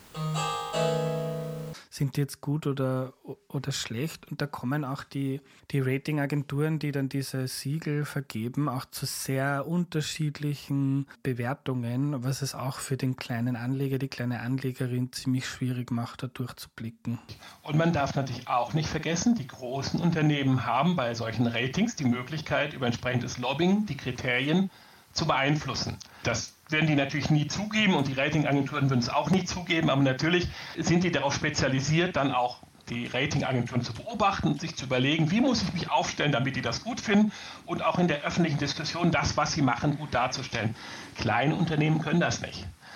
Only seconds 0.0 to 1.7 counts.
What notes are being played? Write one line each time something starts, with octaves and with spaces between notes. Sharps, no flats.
D#3
F4 G4 G#4 A#4 C5
D#3 E3 A3 C#4 E4 D#5